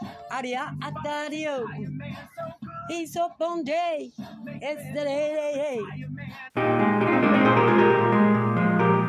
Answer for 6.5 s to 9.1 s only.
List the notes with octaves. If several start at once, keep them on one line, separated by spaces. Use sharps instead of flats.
A#2 D#4 G4
G#3
A#2 D#4 G4
F4
C4 D#4
G#3 A#3 D4
C4 D#4
A#2 G#4 C5
G4 A#4
G#3 F4 G#4
G4 A#4
A#2
G#3
A#2
F3 G#3
A#2 G4 A#4